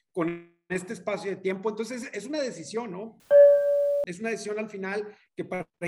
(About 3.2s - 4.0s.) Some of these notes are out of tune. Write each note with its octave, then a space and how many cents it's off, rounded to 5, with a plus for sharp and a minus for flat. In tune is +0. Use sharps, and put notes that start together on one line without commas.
D5 -45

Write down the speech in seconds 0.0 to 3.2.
con este espacio de tiempo. Entonces, es una decisión, ¿no?